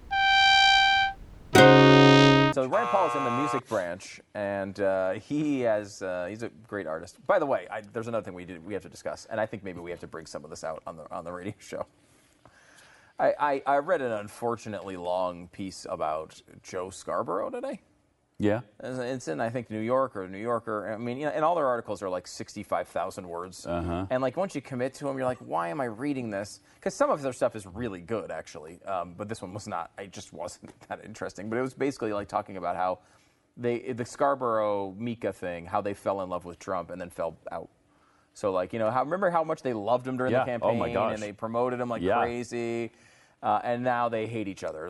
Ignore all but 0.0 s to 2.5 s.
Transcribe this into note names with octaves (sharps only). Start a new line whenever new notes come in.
G5
C#3 D#4 F#4 C5